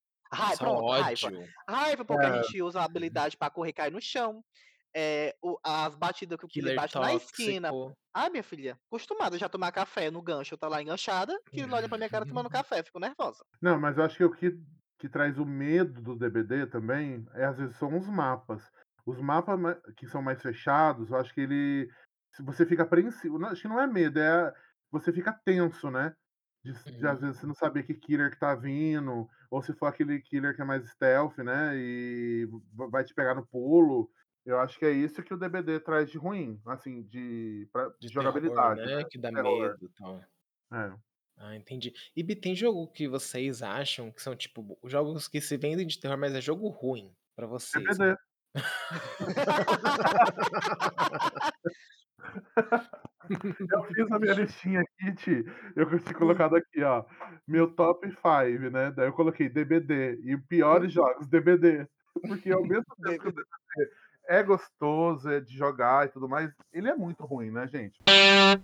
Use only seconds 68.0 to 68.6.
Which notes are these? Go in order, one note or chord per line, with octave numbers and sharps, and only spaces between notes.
G3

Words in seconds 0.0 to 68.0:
Rai Só pronto, raiva. ódio. Raiva porque a É. gente usa a habilidade pra correr e cair no chão. Eh, o as batidas que o Killer bate na esquina. Ai, minha filha, acostumada já a tomar café no gancho, tá lá enganchada, Killer olha pra minha cara tomando café, fico nervosa. Não, mas eu acho que o que, que traz o medo do DBD também é às vezes são os mapas. Os mapas ma- que são mais fechados, eu acho que ele. Se você fica apreensivo. Acho que não é medo, é. Você fica tenso, né? De, de, às Uhum. vezes você não saber que killer que tá vindo, ou se for aquele killer que é mais stealth, né? E vai te pegar no pulo. Eu acho que é isso que o DBD traz de ruim, assim, de, pra, de De terror, jogabilidade, né? né? Que dá Terror. medo e tal. É. Ah, entendi. E tem jogo que vocês acham que são, tipo, jogos que se vendem de terror, mas é jogo ruim pra vocês? DBD. Eu fiz a minha listinha aqui, Ti. Eu tinha colocado aqui, ó. Meu top 5, né? Daí eu coloquei DBD. E piores jogos, DBD. Porque ao mesmo tempo que o DBD é gostoso, é de jogar e tudo mais, ele é muito ruim, né, gente?